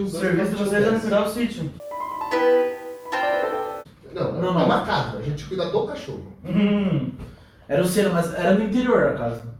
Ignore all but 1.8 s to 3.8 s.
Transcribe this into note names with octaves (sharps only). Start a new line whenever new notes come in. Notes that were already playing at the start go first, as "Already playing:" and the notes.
Already playing: D5
B5
C6
B5
A5
B3 E4 G4 B4 B5
B5
C4 F4 C5 G5 A5
D5
B4
A4
G5